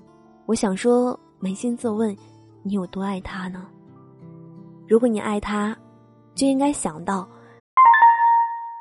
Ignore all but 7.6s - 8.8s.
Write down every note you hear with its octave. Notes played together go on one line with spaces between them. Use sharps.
C6
A#5
A6
A#5